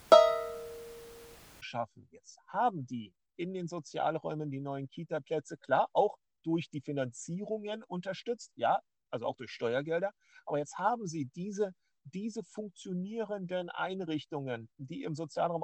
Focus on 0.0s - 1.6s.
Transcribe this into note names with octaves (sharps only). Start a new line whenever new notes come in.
A#4 D#5 E5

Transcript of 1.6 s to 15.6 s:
schaffen. Jetzt haben die in den Sozialräumen die neuen Kita-Plätze, klar, auch durch die Finanzierungen unterstützt, ja, also auch durch Steuergelder. Aber jetzt haben sie diese, diese funktionierenden Einrichtungen, die im Sozialraum